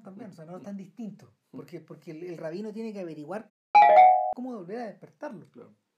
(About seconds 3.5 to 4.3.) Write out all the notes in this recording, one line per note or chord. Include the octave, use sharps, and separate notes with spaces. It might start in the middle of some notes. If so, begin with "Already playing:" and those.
G#5
F5
D#5
F#5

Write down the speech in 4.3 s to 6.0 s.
cómo volver a despertarlo. Claro.